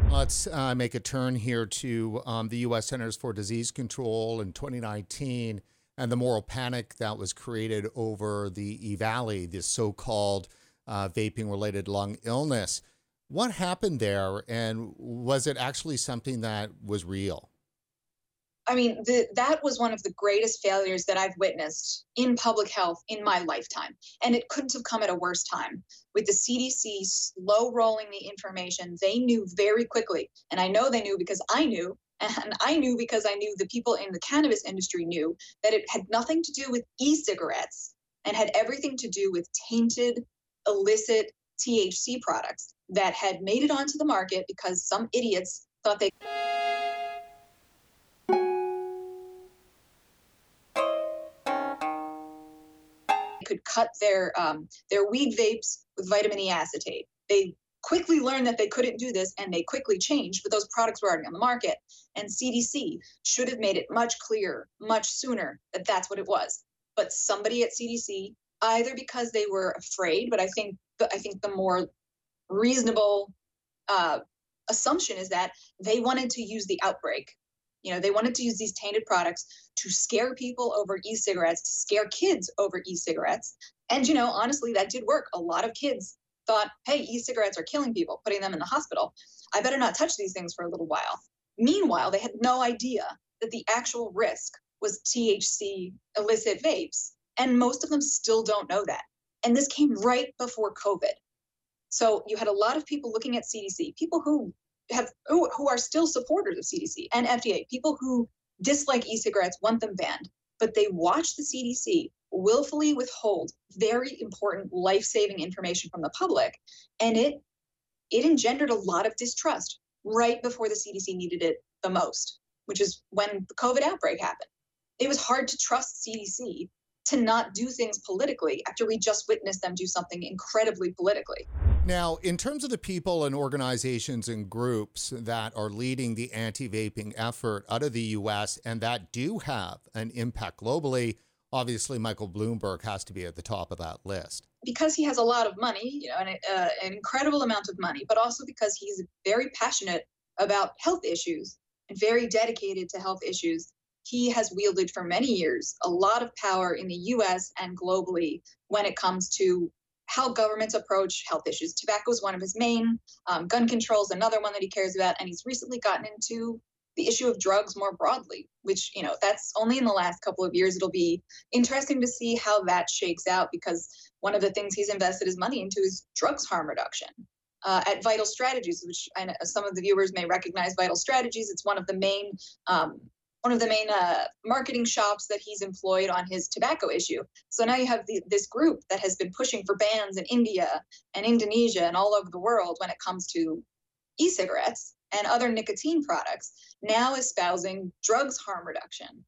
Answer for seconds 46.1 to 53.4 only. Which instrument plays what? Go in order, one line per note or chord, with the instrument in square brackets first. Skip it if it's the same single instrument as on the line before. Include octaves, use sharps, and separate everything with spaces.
[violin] G#4 F5
[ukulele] F#4 G#5
[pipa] E4 C5 C#5 D#5
C3 D#3 C#4
D#3
G#4 G5 A5 A#5